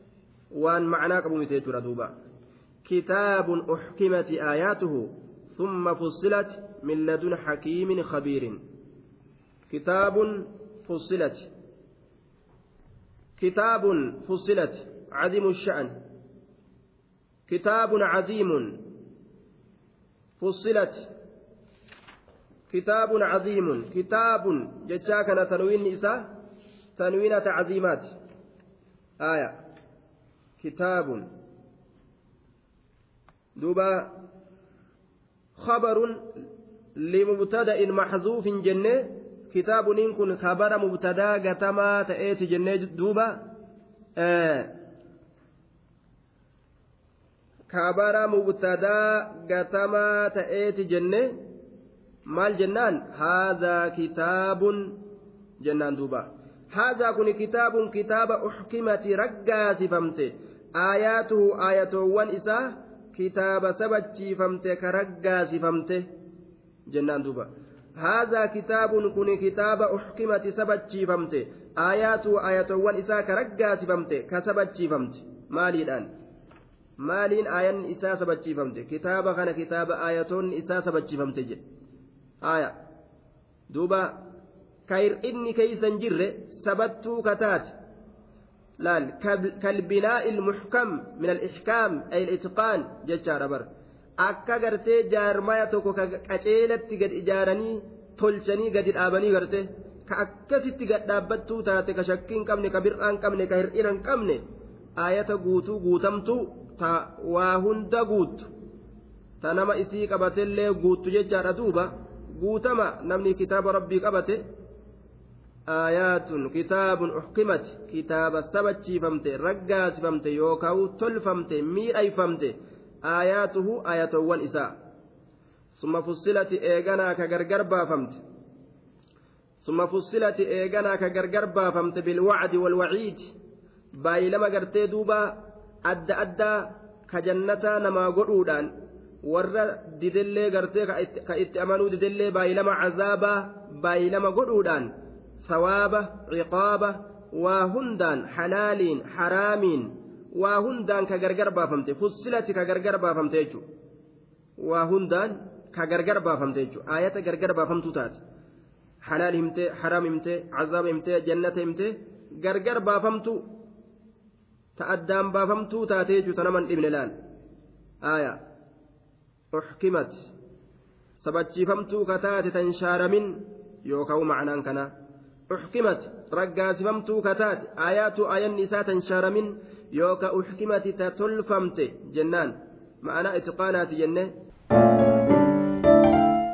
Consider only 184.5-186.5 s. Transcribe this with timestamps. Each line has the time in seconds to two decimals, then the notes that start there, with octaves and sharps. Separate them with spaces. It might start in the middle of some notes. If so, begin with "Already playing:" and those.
184.70 A#2 A3 C#4 F4 D5
184.99 C#5
185.27 D3 G3 D4
185.84 D3 A3 E4 D5
186.04 G5
186.13 F5